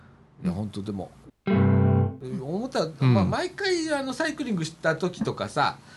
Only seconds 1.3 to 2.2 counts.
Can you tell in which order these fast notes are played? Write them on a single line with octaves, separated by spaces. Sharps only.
G3 A3 G2 C3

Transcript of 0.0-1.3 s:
いや、本当でも、